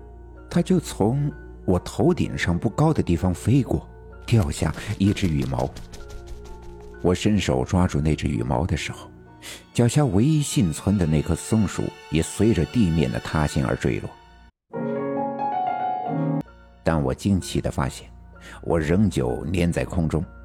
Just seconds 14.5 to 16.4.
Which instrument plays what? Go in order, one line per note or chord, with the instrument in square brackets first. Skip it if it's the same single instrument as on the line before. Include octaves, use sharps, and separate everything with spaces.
[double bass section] C#3 F3 A#3 C#4 [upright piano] A#4
[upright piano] C#5
G#5
G#5
F#5
F5
F#5
[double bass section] C3 D#3 A#3 C#4 [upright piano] F5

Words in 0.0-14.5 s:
它就从我头顶上不高的地方飞过。掉下一只羽毛，我伸手抓住那只羽毛的时候，脚下唯一幸存的那棵松树也随着地面的塌陷而坠落。